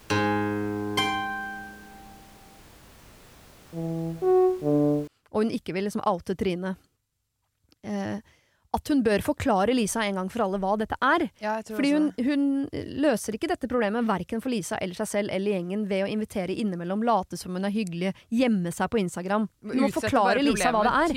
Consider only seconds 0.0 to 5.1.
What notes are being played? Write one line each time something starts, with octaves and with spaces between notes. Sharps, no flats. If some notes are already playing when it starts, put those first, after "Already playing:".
G#2
G5 C6
E3
F#4
D3